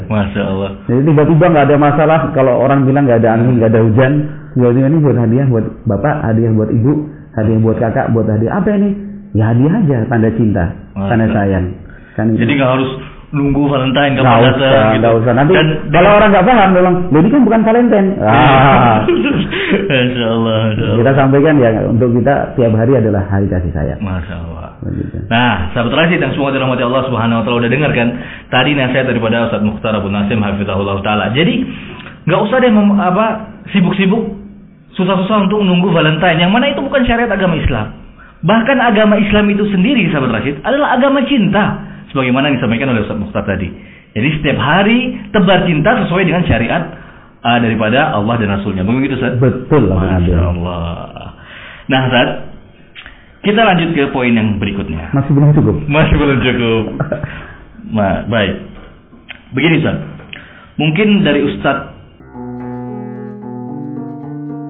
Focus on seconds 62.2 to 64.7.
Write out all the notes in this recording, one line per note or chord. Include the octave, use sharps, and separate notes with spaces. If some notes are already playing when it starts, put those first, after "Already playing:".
Already playing: C2
B2
B2
G#3
G#3
B2
D3
A#3
D3
A#3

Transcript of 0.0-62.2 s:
Masya Allah. Jadi tiba-tiba nggak ada masalah kalau orang bilang nggak ada angin, nggak ada hujan, tiba-tiba ini buat hadiah buat bapak, hadiah buat ibu, hadiah buat kakak, buat hadiah apa ini? Ya hadiah aja, tanda cinta, tanda Masa. sayang. Kan itu. Jadi nggak harus nunggu Valentine kapan usah, datang gitu. nggak usah. Nanti Dan kalau orang nggak paham, bilang, "Loh, ini kan bukan Valentine. Ah, Masya Allah, kita sampaikan ya untuk kita tiap hari adalah hari kasih sayang. Masya Allah. Begitu. Nah, sahabat Rasid yang semua dirahmati Allah Subhanahu wa taala udah dengar kan? Tadi nasihat daripada Ustaz Mukhtar Abu Nasim hafizahullah taala. Jadi, nggak usah deh mem- apa sibuk-sibuk susah-susah untuk nunggu Valentine yang mana itu bukan syariat agama Islam. Bahkan agama Islam itu sendiri sahabat Rasid adalah agama cinta sebagaimana yang disampaikan oleh Ustaz Mukhtar tadi. Jadi setiap hari tebar cinta sesuai dengan syariat uh, daripada Allah dan Rasulnya. Begitu Ustaz? Betul. Masya Allah. Nah, Ustaz, kita lanjut ke poin yang berikutnya. Masih belum cukup. Masih belum cukup. Ma, baik. Begini Ustaz. Mungkin dari Ustaz